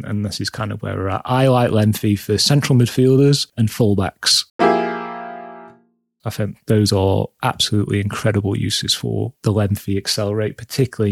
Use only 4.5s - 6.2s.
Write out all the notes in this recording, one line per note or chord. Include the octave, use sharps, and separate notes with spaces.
F3 A#3 E4 G4 G#4